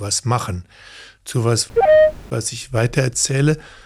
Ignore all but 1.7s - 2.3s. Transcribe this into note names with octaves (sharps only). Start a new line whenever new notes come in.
A#4
G5
D#5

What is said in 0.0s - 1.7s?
was machen. Zu was,